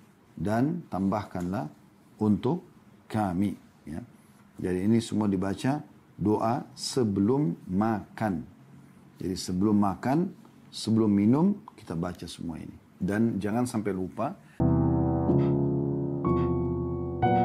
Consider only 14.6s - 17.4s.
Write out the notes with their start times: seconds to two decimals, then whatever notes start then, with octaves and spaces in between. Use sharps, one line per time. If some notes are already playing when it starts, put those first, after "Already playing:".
Already playing: E2 C3 E3 G3
15.27 C#3 F3 G#3
16.25 E2 C3 F3 C#6
17.22 A#2 F#3 B3 F#5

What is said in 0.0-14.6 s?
Dan tambahkanlah untuk kami. Ya. Jadi ini semua dibaca doa sebelum makan. Jadi sebelum makan, sebelum minum, kita baca semua ini. Dan jangan sampai lupa